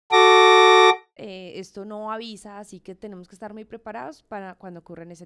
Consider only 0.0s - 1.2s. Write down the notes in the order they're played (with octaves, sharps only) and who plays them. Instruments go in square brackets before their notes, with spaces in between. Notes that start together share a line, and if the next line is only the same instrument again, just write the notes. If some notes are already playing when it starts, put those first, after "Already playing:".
[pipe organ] F#4 A4 D6 A#6